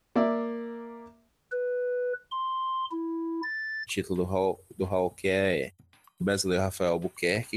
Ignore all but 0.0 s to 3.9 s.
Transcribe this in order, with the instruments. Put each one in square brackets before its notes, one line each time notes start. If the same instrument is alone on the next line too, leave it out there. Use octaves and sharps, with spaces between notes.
[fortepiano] A#3 D5 E5
[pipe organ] B4
C6
E4
A6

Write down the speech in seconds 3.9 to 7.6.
título do Hall, do Hall que é o brasileiro Rafael Albuquerque,